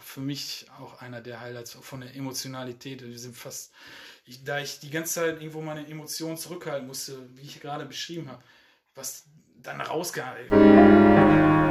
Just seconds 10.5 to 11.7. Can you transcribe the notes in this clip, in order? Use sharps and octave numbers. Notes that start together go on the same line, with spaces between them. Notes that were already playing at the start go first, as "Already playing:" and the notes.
Already playing: G#2 G3 C#4
F4
D#2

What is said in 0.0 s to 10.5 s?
für mich auch einer der Highlights von der Emotionalität. Wir sind fast, ich, da ich die ganze Zeit irgendwo meine Emotionen zurückhalten musste, wie ich gerade beschrieben habe, was dann rausgegangen,